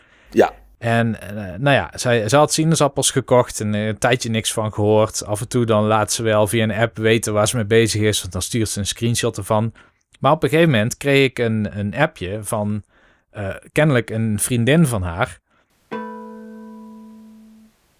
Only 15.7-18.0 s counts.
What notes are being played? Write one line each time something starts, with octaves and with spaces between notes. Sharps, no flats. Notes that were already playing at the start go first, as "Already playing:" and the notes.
A3 B4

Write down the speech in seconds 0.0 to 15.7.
Ja. En uh, nou ja, zij, ze had sinaasappels gekocht en een tijdje niks van gehoord. Af en toe dan laat ze wel via een app weten waar ze mee bezig is, want dan stuurt ze een screenshot ervan. Maar op een gegeven moment kreeg ik een, een appje van uh, kennelijk een vriendin van haar.